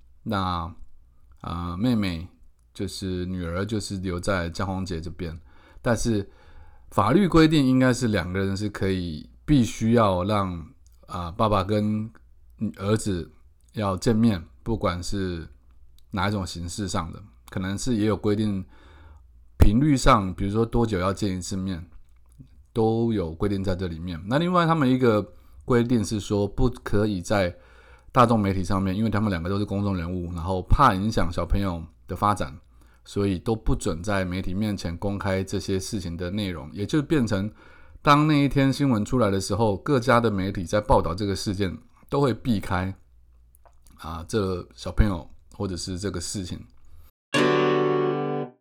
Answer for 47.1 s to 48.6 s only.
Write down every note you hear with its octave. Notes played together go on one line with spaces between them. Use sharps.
D3 G3 B3 F#4 C#5